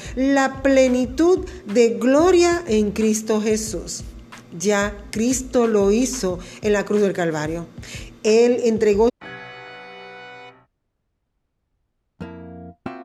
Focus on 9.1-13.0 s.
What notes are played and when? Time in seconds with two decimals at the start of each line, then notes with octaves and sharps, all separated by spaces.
9.21 B1 C3 B4 F#5 G#6
12.21 F2 A#3 E4
12.86 A#3 C4 F4 F#4 E5 G5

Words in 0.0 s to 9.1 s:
la plenitud de gloria en Cristo Jesús. Ya Cristo lo hizo en la cruz del Calvario. Él entregó